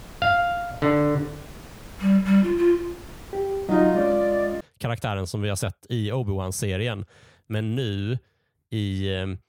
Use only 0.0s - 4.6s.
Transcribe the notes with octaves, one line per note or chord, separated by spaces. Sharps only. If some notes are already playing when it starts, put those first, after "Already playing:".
F5
D3
G3
G3
F4
F4
G4
F#3 D#4 F4 F#4 D#5
G#3 C#4 D5